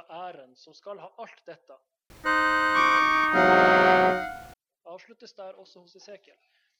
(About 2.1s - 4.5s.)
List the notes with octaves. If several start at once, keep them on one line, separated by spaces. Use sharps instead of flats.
D#4 C5 F#6
C#6 D6
E2 G#2 C3 F#3 F5 F#5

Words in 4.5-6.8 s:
Avsluttes der også hos Esekiel.